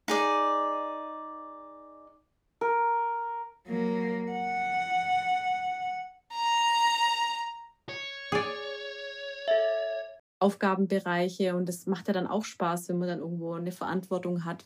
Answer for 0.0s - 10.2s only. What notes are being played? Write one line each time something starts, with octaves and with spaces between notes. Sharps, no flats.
D#4 G#4 D5
A#4
F#3 A#3
F#5
A#5
C#5
G#4 D5
A4 E5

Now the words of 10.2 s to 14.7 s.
Aufgabenbereiche und es macht ja dann auch Spaß, wenn man dann irgendwo eine Verantwortung hat,